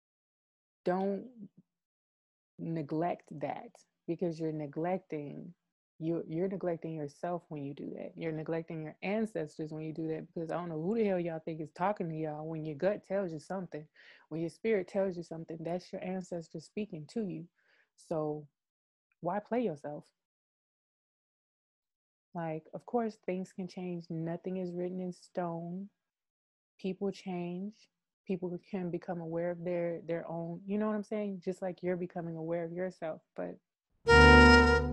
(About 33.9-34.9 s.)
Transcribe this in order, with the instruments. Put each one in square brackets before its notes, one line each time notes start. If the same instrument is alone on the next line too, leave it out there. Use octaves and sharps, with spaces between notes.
[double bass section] D2 B3 [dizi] A#4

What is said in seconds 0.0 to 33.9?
don't neglect that because you're neglecting you you're neglecting yourself when you do that. You're neglecting your ancestors when you do that because I don't know who the hell y'all think is talking to y'all when your gut tells you something, when your spirit tells you something, that's your ancestors speaking to you. So why play yourself? Like, of course, things can change. Nothing is written in stone. People change people can become aware of their their own you know what i'm saying? Just like you're becoming aware of yourself but